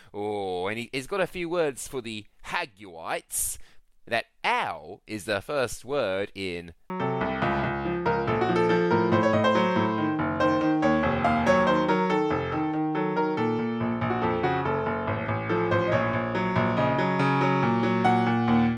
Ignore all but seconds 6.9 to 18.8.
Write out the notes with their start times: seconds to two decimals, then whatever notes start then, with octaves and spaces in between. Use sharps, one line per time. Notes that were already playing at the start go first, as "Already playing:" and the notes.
Already playing: F#3
7.00 C3 A4
7.21 C2
7.42 C#2
7.63 C#2
7.85 F3
8.06 C#2 A#4
8.27 A#1 A4
8.41 F#4
8.49 F3
8.56 A4
8.69 F3 A4
8.91 A2 A#4
9.12 A2 C5
9.23 C#5
9.33 A2 D#5
9.44 C5
9.55 F#3
9.76 A2
9.98 D#3
10.19 F#1
10.40 D#3 C5
10.61 D#3
10.82 D#2 C#5
11.03 F1
11.24 D#2 F5
11.46 F#3 C#5
11.67 D#3 C5
11.88 F#3 A#4
12.09 D#3 A4
12.30 F1
12.52 D#3
12.73 D#3
12.95 F#3 A4
13.16 D#3 A#4
13.37 A#2 A4
13.59 A#2
13.80 A#1
14.01 A#1
14.10 F#4
14.22 F2 A4
14.43 C#3 F#4
14.65 F#1 A4
14.86 F#1
15.07 A1
15.28 A1
15.49 F3 A4
15.71 A1 C5
15.87 D#5
15.92 A#1 C#5
16.13 A#1
16.35 F#3
16.56 A#1
16.77 C#3 D#5
16.98 F#3
17.19 C#3
17.41 F#3
17.63 A#2
17.83 F#3
18.04 A#2 F#5
18.26 A#2
18.48 D#2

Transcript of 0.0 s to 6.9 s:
Oh, and he, he's got a few words for the Haguites. That Al is the first word in